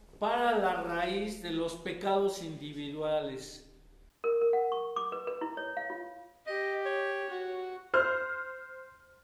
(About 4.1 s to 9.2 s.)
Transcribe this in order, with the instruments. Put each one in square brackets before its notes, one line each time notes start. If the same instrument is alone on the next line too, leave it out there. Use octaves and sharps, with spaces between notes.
[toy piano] A#4
A#4
F#5
C#6
D6
B4
B4
E4
C#5
F5
F4
[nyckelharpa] G4 [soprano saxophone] D#5
[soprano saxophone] C#5
[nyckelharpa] F#4
[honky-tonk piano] C5 F6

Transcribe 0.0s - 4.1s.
para la raíz de los pecados individuales